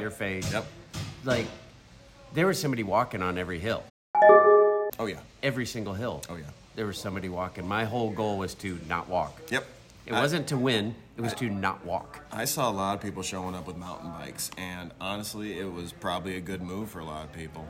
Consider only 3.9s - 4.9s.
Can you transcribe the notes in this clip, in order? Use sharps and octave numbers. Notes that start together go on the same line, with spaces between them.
G#5
D#5
G#4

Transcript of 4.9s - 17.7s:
Oh, yeah. Every single hill. Oh, yeah. There was somebody walking. My whole goal was to not walk. Yep. It wasn't to win. It was to not walk. I saw a lot of people showing up with mountain bikes, and honestly, it was probably a good move for a lot of people.